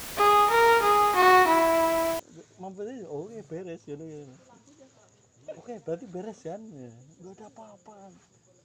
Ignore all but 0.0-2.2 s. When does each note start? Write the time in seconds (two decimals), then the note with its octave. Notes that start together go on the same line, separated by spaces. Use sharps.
0.17 G#4
0.50 A#4
0.82 G#4
1.16 F#4
1.48 E4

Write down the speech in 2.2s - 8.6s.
mampirnya oke beres ya ya. Oke berarti beres kan? Ya. Nggak ada apa-apa.